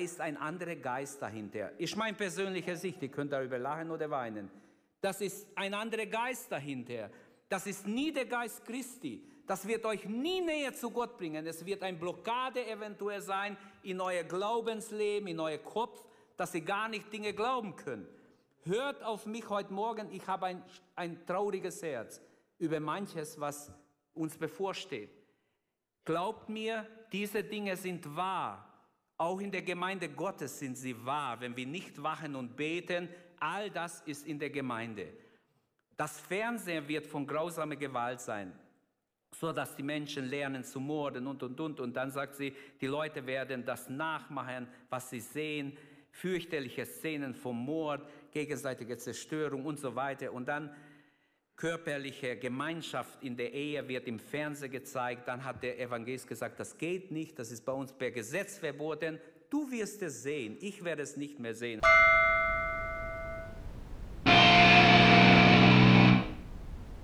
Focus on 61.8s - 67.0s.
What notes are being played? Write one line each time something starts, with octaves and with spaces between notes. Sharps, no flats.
E5 D6 E6 F#6 C7
B1 F4